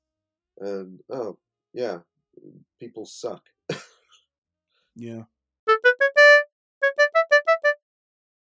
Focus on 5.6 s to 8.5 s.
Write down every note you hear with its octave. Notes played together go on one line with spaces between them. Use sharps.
A4
B4
C#5
D5
C#5
D5
E5
D5
E5
D5